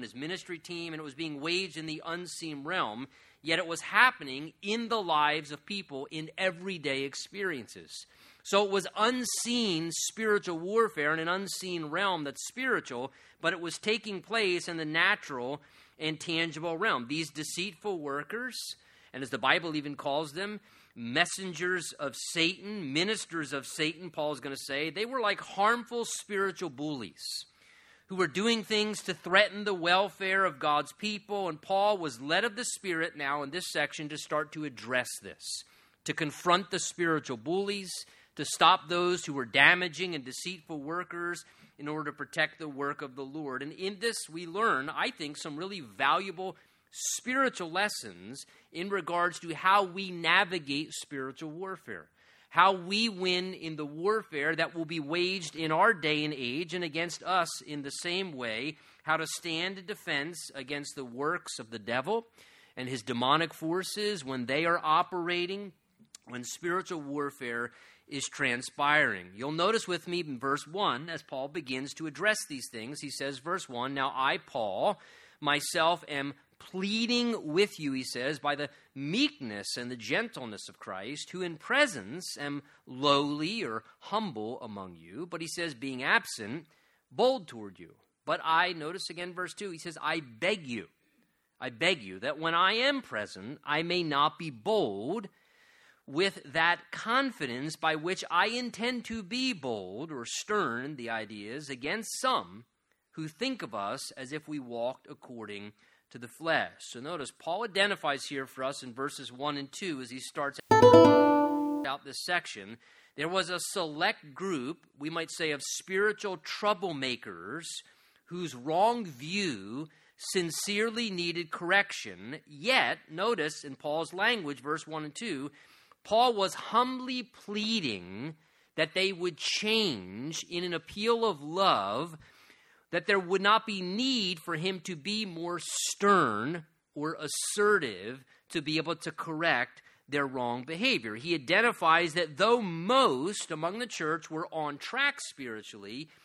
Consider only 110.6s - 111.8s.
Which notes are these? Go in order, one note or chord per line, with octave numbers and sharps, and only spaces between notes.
A4
B4
E4
D4